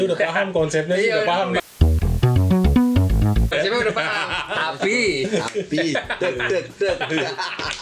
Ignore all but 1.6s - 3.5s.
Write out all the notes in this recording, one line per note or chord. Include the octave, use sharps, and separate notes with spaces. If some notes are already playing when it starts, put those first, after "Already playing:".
D#2
E1
B2
F#2
F#3
C#2
B3
F#2
G#1
G#2
A1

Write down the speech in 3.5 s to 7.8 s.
Maksudnya udah paham. Tapi Tapi, dek, dek, dek.